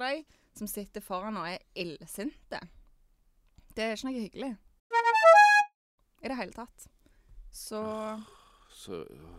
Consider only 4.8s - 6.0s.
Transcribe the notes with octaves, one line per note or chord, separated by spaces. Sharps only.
A#4
A#4
A5
E5
G#5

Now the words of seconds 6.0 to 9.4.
i det hele tatt. Så Så